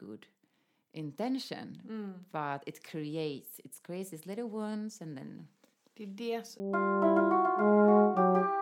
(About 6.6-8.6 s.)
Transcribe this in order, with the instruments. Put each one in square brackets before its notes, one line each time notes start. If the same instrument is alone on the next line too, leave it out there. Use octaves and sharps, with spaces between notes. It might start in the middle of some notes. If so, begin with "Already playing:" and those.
Already playing: [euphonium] G3
[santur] F4
E4
F4
F#4
F4
[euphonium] G#3 [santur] F4
[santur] F#4
[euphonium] F#3 [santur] G4
[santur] G4